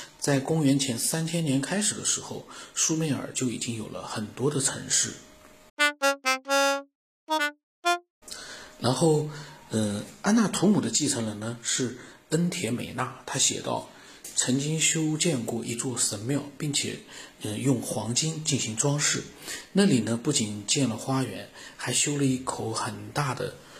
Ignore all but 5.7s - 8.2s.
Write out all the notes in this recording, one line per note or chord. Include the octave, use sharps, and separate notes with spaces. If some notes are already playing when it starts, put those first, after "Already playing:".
D4
C#4
C4
C#4
D#4
D4
F4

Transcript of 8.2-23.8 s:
然后，呃，安纳图姆的继承人呢是恩铁美纳，他写道，曾经修建过一座神庙，并且，呃，用黄金进行装饰。那里呢不仅建了花园，还修了一口很大的